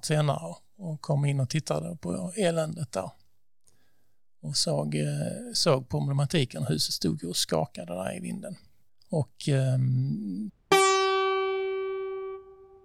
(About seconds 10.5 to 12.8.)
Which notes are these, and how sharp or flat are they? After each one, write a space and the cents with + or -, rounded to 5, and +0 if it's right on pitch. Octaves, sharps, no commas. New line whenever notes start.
G4 -35